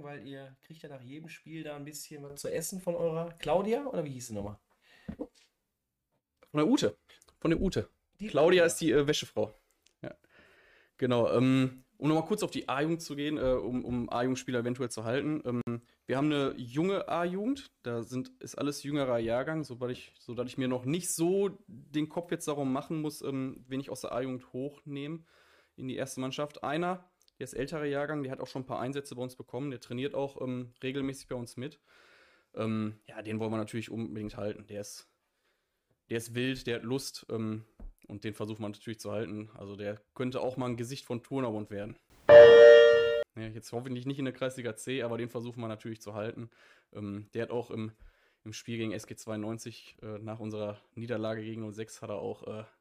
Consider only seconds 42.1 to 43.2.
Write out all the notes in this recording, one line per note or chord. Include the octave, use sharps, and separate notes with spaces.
A#4 D5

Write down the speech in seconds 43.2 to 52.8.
Ja, jetzt hoffentlich nicht in der Kreisliga C, aber den versuchen wir natürlich zu halten. Ähm, der hat auch im, im Spiel gegen SG 92 äh, nach unserer Niederlage gegen 06 hat er auch äh,